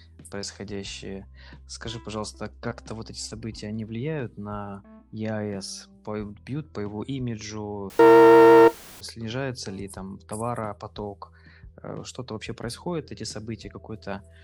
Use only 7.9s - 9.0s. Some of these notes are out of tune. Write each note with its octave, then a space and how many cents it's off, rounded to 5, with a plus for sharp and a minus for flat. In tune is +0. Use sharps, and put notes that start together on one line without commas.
E4 +20 A#4 -20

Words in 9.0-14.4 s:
Снижается ли там товаропоток? Э, что-то вообще происходит, эти события какое-то